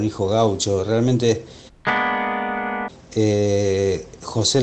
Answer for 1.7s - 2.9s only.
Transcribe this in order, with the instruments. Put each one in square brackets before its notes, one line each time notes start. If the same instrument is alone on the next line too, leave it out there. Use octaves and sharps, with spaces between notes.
[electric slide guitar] G#3 A#3 B3 D4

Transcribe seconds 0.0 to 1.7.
un hijo gaucho. Realmente